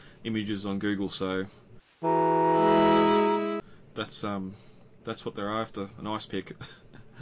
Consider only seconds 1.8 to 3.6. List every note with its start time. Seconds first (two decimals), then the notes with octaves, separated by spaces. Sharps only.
2.04 E3 F#4 G#4 A#5
2.57 G#3 E4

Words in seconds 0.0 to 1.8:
images on Google. So